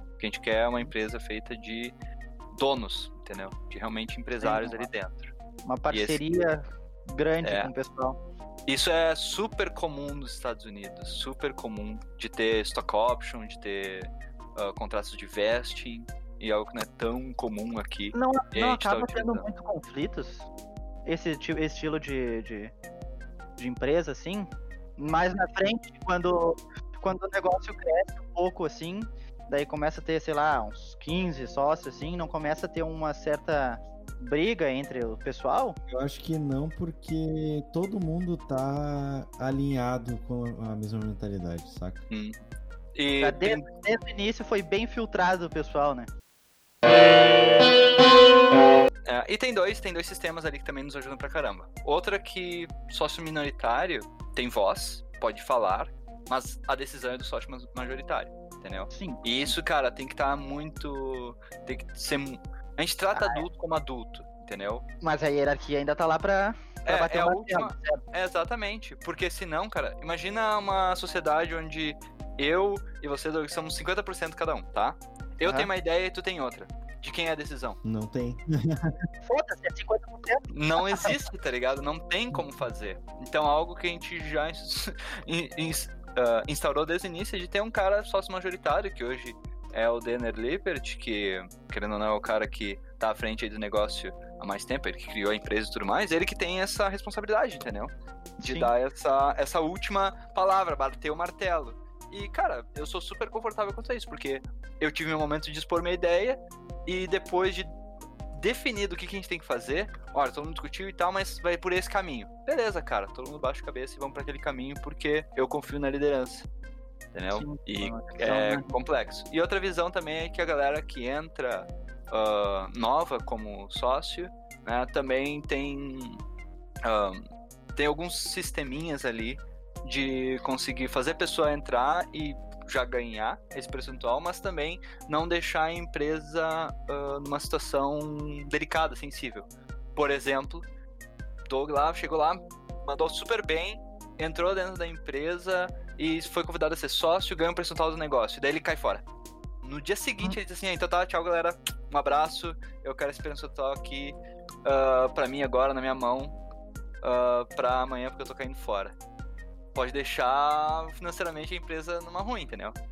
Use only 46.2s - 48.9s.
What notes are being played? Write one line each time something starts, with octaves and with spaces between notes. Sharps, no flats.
A#2 E3
B3
B3 C4
C3